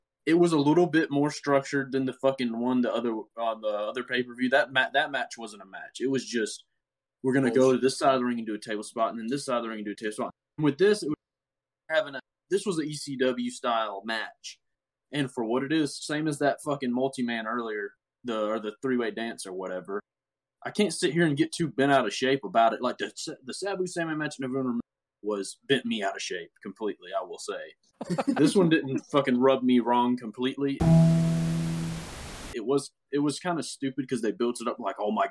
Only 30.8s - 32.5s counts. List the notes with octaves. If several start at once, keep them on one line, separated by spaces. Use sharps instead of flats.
B2 E3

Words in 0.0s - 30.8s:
it was a little bit more structured than the fucking one the other on the other pay per view. That ma- that match wasn't a match. It was just we're gonna go to this side of the ring and do a table spot, and then this side of the ring and do a table spot. And with this, it was having a this was an ECW style match, and for what it is, same as that fucking multi man earlier, the or the three way dance or whatever. I can't sit here and get too bent out of shape about it. Like the the Sabu Sandman match in November was bent me out of shape completely. I will say this one didn't fucking rub me wrong completely.